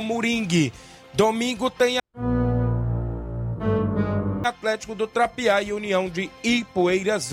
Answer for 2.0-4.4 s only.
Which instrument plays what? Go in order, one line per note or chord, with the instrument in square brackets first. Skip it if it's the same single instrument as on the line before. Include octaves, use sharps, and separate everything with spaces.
[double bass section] A#1 A#2 B3
G#1 G2 A3
G#3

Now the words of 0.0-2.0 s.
Moringue. Domingo tem